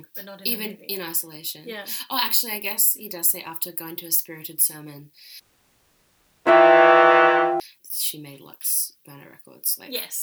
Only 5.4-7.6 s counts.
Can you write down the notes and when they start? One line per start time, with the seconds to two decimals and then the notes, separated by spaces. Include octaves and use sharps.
6.47 D#3 E3 F4 E5 G5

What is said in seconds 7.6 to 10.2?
she made Lux burner records. Like, Yes.